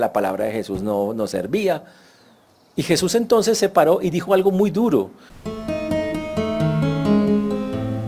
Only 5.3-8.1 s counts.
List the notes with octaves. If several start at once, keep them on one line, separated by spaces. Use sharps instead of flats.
A3
D#4
D#4
D#4
A3
D#3
C#4
G#3
G#3
C4
A2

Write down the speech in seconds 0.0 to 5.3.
la palabra de Jesús no, no servía. Y Jesús entonces se paró y dijo algo muy duro